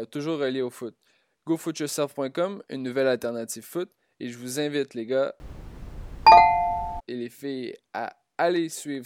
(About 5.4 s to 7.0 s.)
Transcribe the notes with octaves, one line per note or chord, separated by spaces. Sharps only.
A5
F5
F#5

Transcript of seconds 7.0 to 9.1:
et les filles, à aller suivre